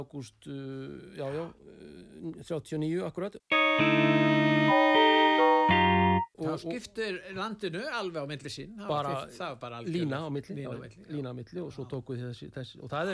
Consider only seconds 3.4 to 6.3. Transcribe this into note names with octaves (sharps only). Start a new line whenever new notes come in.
D#4 C#5 D#6 G#6 D#7
D3 A3 E4
C#5 G5 B5
G4 A4 A#5
B4 G5 C#6
F#2 F4 G4 A#6 B6 F7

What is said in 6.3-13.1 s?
þá skiptir landinu alveg á milli sín það Bara það var bara algjörlega- lína á milli, lína á milli, lína á milli og svo tóku við þessi, þessi, og það